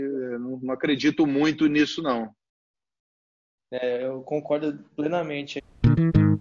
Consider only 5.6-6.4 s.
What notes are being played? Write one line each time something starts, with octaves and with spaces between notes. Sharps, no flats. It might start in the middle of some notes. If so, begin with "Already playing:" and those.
A#2 D3
E3
G#2 D#3